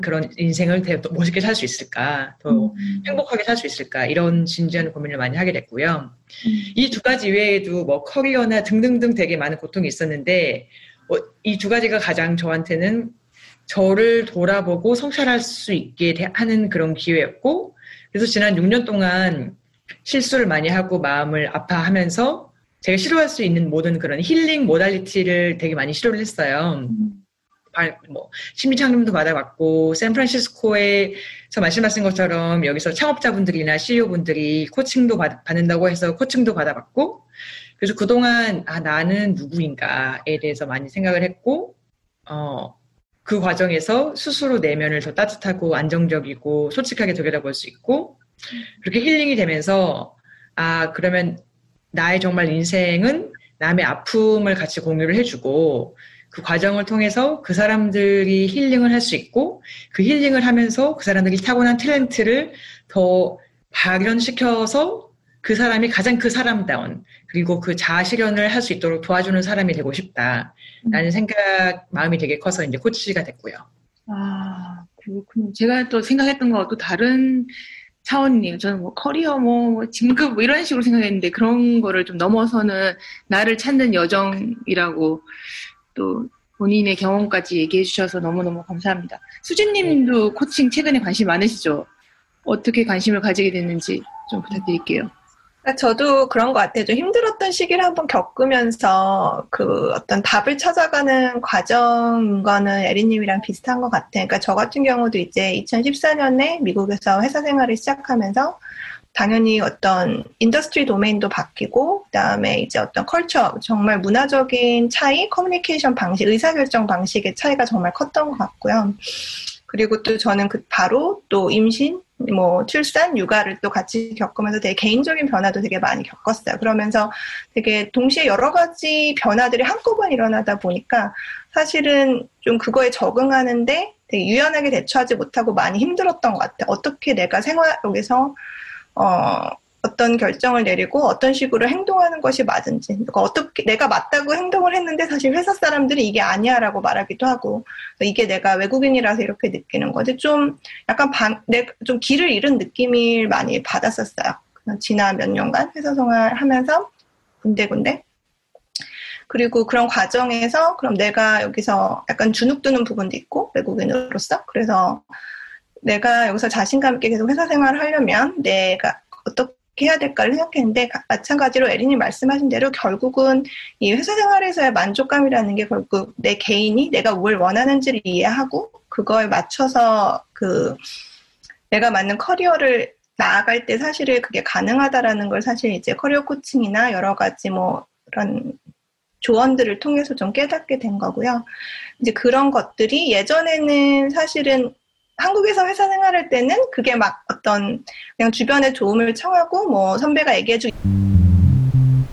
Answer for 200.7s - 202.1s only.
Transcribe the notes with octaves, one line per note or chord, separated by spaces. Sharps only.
G2
F2
C3
C3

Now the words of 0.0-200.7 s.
그런 인생을 더 멋있게 살수 있을까, 더 행복하게 살수 있을까? 이런 진지한 고민을 많이 하게 됐고요. 이두 가지 외에도 뭐 커리어나 등등등 되게 많은 고통이 있었는데 뭐이두 가지가 가장 저한테는 저를 돌아보고 성찰할 수 있게 되- 하는 그런 기회였고 그래서 지난 6년 동안 실수를 많이 하고 마음을 아파하면서 제가 시도할 수 있는 모든 그런 healing modality를 되게 많이 시도를 했어요. 발- 뭐 심리 상담도 받아봤고 샌프란시스코에서 말씀하신 것처럼 여기서 창업자분들이나 CEO분들이 코칭도 받, 받는다고 해서 코칭도 받아봤고 그래서 그동안 아 나는 누구인가에 대해서 많이 생각을 했고 어, 그 과정에서 스스로 내면을 더 따뜻하고 안정적이고 솔직하게 들여다볼 수 있고 그렇게 힐링이 되면서 아 그러면 나의 정말 인생은 남의 아픔을 같이 공유를 해주고 그 과정을 통해서 그 사람들이 힐링을 할수 있고 그 힐링을 하면서 그 사람들이 타고난 탤런트를 더 발현시켜서 그 사람이 가장 그 사람다운 그리고 그 자아 실현을 할수 있도록 도와주는 사람이 되고 싶다라는 생각 마음이 되게 커서 이제 코치가 됐고요. 아, 그렇군요. 제가 또 생각했던 거와 또 다른 차원이에요. 저는 뭐 커리어, 뭐, 뭐 진급 뭐 이런 식으로 생각했는데 그런 거를 좀 넘어서는 나를 찾는 여정이라고 또 본인의 경험까지 얘기해 주셔서 너무너무 감사합니다. 수진님도 코칭 최근에 관심 많으시죠? 어떻게 관심을 가지게 됐는지 좀 부탁드릴게요. 그러니까 저도 그런 것 같아요. 좀 힘들었던 시기를 한번 겪으면서 그 어떤 답을 찾아가는 과정과는 에리님이랑 비슷한 것 같아요. 그러니까 저 같은 경우도 이제 2014년에 미국에서 회사 생활을 시작하면서 당연히 어떤 industry domain도 바뀌고 그다음에 이제 어떤 culture 정말 문화적인 차이, 커뮤니케이션 방식, 의사결정 방식의 차이가 정말 컸던 것 같고요. 그리고 또 저는 그 바로 또 임신, 뭐 출산, 육아를 또 같이 겪으면서 되게 개인적인 변화도 되게 많이 겪었어요. 그러면서 되게 동시에 여러 가지 변화들이 한꺼번에 일어나다 보니까 사실은 좀 그거에 적응하는데 되게 유연하게 대처하지 못하고 많이 힘들었던 것 같아요. 어떻게 내가 생활 여기서 어, 어떤 결정을 내리고 어떤 식으로 행동하는 것이 맞은지, 그러니까 어떻게 내가 맞다고 행동을 했는데 사실 회사 사람들이 이게 아니야라고 말하기도 하고 이게 내가 외국인이라서 이렇게 느끼는 거지 좀 약간 반, 내, 좀 길을 잃은 느낌을 많이 받았었어요. 지난 몇 년간 회사 생활하면서 군데군데. 그리고 그런 과정에서 그럼 내가 여기서 약간 주눅드는 부분도 있고 외국인으로서 그래서 내가 여기서 자신감 있게 계속 회사 생활을 하려면 내가 어떻게 해야 될까를 생각했는데 가- 마찬가지로 에린이 말씀하신 대로 결국은 이 회사 생활에서의 만족감이라는 게 결국 내 개인이 내가 뭘 원하는지를 이해하고 그거에 맞춰서 그 내가 맞는 커리어를 나아갈 때 사실은 그게 가능하다라는 걸 사실 이제 커리어 코칭이나 여러 가지 뭐 그런 조언들을 통해서 좀 깨닫게 된 거고요. 이제 그런 것들이 예전에는 사실은 한국에서 회사 생활할 때는 그게 막 어떤 그냥 주변에 도움을 청하고 뭐 선배가 얘기해주고